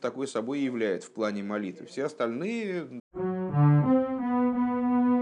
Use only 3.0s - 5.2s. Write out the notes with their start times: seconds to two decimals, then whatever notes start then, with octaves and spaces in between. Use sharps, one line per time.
3.16 F#3
3.52 D3
3.87 C4
4.21 B3
4.56 B3